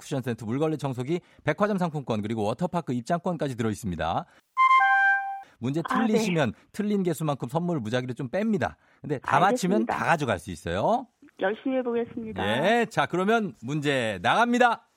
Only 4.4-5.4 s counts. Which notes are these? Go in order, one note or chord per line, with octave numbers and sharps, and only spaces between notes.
C6
C6
G5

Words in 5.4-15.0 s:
문제 틀리시면 아, 네. 틀린 개수만큼 선물 무작위로 좀 뺍니다. 근데 다 알겠습니다. 맞히면 다 가져갈 수 있어요. 열심히 해보겠습니다. 예. 자, 그러면 문제 나갑니다.